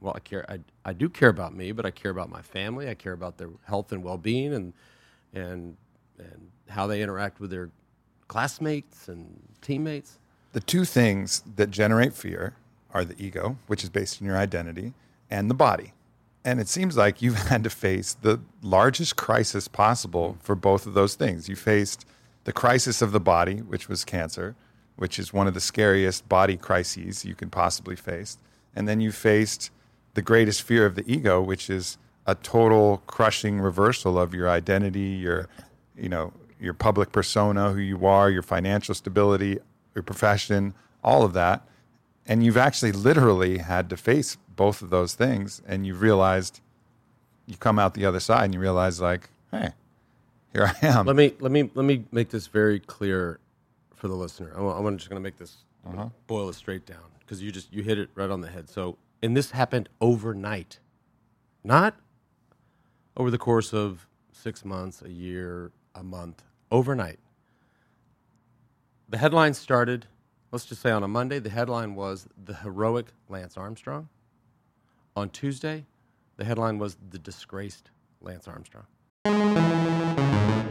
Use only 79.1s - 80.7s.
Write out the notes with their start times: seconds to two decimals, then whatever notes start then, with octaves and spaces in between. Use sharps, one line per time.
79.25 G#3
79.56 E3
80.18 C#3
80.33 G#2
80.48 A2